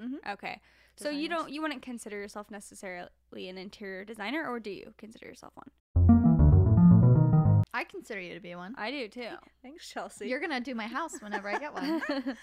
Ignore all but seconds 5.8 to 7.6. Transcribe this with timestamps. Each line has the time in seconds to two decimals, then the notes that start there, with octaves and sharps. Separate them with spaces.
5.96 F2
6.09 A#3
6.25 E3
6.39 D2
6.52 F#2
6.66 A2
6.77 F3
6.91 A2
7.03 B2
7.15 D#3
7.33 D#3
7.45 G#2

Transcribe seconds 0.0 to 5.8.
mhm. Okay. So you Designers. don't. You wouldn't consider yourself necessarily an interior designer, or do you consider yourself one?